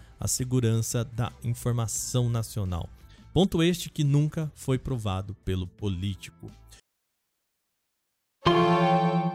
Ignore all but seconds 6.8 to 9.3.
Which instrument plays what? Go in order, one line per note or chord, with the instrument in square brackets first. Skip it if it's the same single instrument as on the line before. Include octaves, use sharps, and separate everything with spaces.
[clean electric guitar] E3 F3 C6 [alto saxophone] F4 [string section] A4 C#5 G5